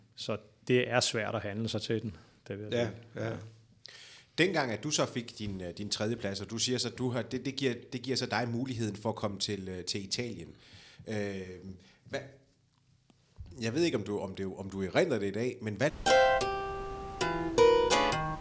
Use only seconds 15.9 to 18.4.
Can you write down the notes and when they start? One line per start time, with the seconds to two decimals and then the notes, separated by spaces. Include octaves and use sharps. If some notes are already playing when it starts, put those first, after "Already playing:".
16.06 C5 E5 F5 G5
16.41 G4
17.21 E3 F4
17.58 D2 A#4 B4
17.90 A3 C#4 D4 F4 G#4 B4
18.12 D#3